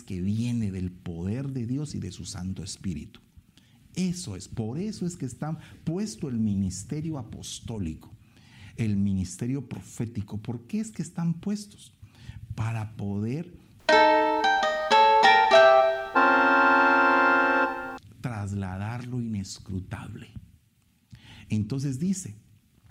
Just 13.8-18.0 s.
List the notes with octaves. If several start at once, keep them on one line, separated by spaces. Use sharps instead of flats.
D#4 A4
G5
D#5
A4 C#5
A#4 G5 A5 A#5
G4 E5 G5
C4 C#4 F4 A#4 C5 A5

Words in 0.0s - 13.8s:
que viene del poder de Dios y de su Santo Espíritu. Eso es, por eso es que está puesto el ministerio apostólico el ministerio profético. ¿Por qué es que están puestos? Para poder